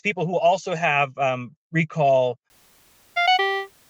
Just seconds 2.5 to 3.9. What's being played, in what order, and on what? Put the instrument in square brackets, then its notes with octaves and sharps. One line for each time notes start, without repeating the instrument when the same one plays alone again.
[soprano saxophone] F5
F#5
G4